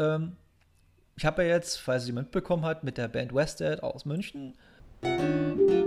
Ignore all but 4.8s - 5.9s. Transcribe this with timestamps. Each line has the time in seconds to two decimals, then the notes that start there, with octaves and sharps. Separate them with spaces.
5.03 C3 F4 F#5
5.18 D#3 C#4 D4
5.55 A3 D4 G4
5.68 F#3 F4